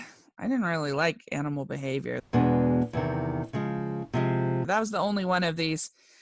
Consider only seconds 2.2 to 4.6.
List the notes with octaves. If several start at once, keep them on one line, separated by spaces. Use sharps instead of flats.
E2 B2 G#3 B3 D4
E2 C3 D#3
C#3 F3 G#3
C3 F3 G#3